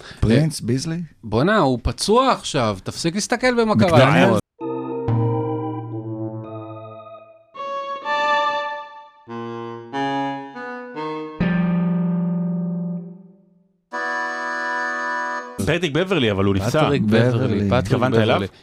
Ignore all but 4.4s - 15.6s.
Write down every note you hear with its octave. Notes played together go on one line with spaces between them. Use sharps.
C3 C4 E4 A#4 A5 D#6
A#2 D#4 G5 B5
A2 E4
E5 D#6
C#5
D5 A5
A#2
C#3
B3
D#3
F3 G3
B3 E4 F#4 D5